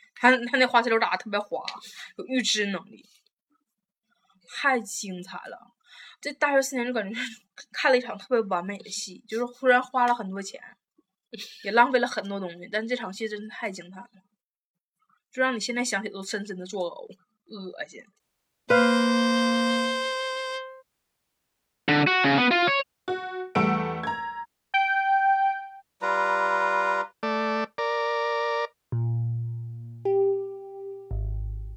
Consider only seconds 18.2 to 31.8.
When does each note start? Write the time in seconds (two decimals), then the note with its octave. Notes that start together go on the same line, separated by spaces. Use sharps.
18.70 A#3 B4 C5 F5
21.89 D3
22.07 F#4
22.24 C#3
22.38 B3
22.51 F4
22.67 C#5
23.08 F#4
23.55 E2 G3 A3 F#5 E6 D7
24.03 A#5 G#6
24.74 G5
26.02 G3 F4 B4 A#5
27.23 A3 D5
27.78 A#4 D5
28.92 A#2
30.05 G4
31.11 G#1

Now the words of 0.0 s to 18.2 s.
他他那花呲溜打的特别滑，有预知能力，太精彩了。这大学四年就感觉看了一场特别完美的戏，就是忽然花了很多钱，也浪费了很多东西，但这场戏真的太精彩了，就让你现在想起都深深的作呕、恶心、